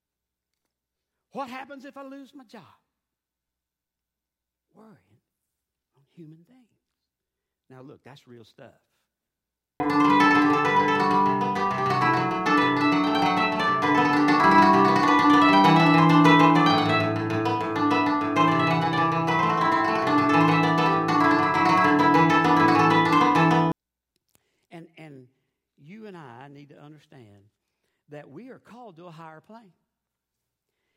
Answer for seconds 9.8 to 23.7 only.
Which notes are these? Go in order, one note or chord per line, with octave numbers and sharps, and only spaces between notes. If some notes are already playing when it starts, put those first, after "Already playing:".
Already playing: D3 B4
D4
G3 C5
B4
D3 A4
D3 A4
G4
D3 A4
G3 B4
D3 B4
A4
G3 F#4
G3
C3
B3
B3 G4
C3
G4
C3 F#4
A3 E4
F#3 F#4
F#3
D4 A4
C3 B4
D4 E5
F#3 F#5
A3 G5
G5
F#3 F#5
A3 E5
A3
D5
C3
D3 B4
B3 A4
A4
D4 G4
D4 F#4
G3 E4
E4
G3 F#4
C3 G4
B3 F#4
F#4
D4 B4
D4
B3 D5
E5
G3 G5
E3 F#5
D4 E5
E5
E3 C5
D4 C5
A3 B4
E3 C5
F#3 D5
A2 G5
F#5
A2 E5
A2
A2
A2
B3
A2
D4
B3 E5
D4
A2
E3 C5
C3 D5
E5
E3 F#5
E3 F#5
E3 D5
E3
F#3 B4
A3 C5
F#4
C4 E4
C4 E4
A3 F#4
F#4
C3 D4
A2 D4
E3 A4
C5
E3 E5 F#5
B3 D5
B3 A4
G4
A2
D4 F#4
D3 E4
D4
F#3 E4
F#3 E4
F#3 F#4
E4
D3
B3 E4
E3 B4
E3 A4
B3 D4
A2 E4
F#4
E3 A4
B3 B4
D4
C5
B3
E3 A4
B3